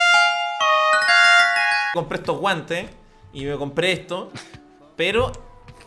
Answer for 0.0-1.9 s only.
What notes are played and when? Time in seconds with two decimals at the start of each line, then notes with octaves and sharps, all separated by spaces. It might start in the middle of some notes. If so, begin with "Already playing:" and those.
Already playing: F5
0.14 G#5
0.61 D#5 C#6
0.93 F#6
1.02 A#6
1.08 F5 G#6
1.24 A#6
1.39 B6
1.56 G#5 A#6
1.72 G#6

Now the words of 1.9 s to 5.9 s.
compré estos guantes y me compré esto, pero